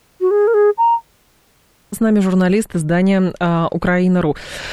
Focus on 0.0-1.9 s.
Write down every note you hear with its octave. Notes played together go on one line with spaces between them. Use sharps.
F#4
G#4
A#4
G#4
A#5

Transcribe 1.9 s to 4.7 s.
с нами, журналист издания а, «Украина.ру».